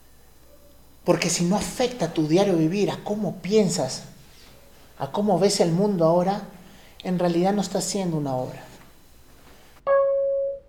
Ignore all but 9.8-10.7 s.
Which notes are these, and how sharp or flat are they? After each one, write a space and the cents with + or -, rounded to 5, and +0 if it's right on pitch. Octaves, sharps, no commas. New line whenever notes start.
C#5 -10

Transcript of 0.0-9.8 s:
Porque si no afecta a tu diario vivir, a cómo piensas, a cómo ves el mundo ahora, en realidad no está haciendo una obra.